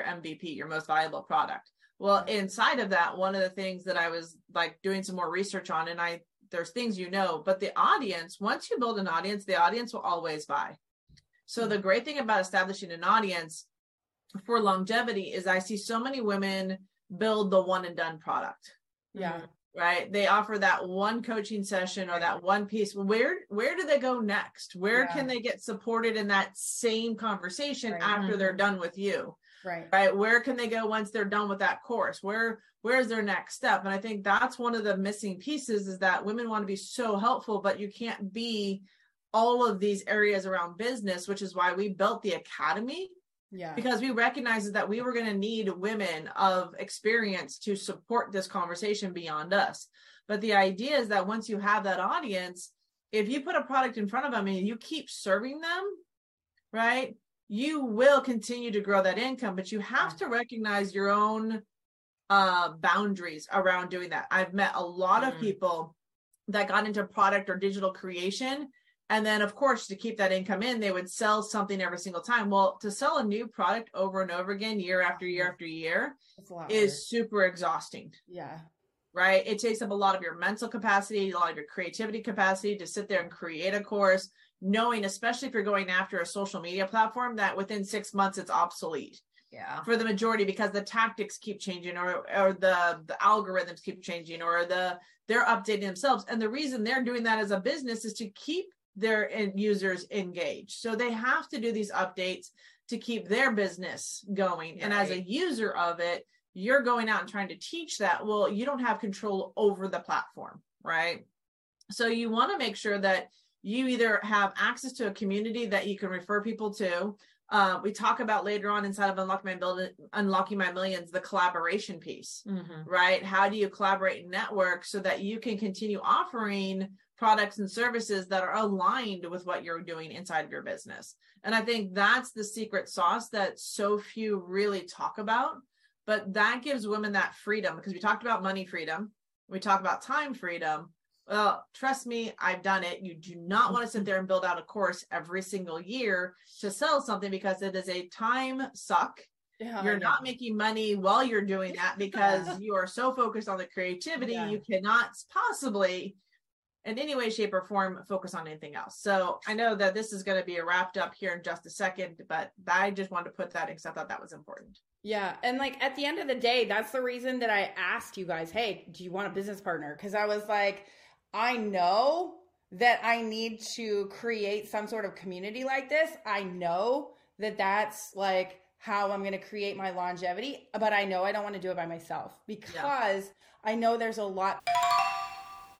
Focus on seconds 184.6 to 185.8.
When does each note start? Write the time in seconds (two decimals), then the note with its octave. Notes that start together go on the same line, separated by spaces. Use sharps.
184.67 F5
184.75 B5
184.83 C#6
184.91 D6
184.99 G5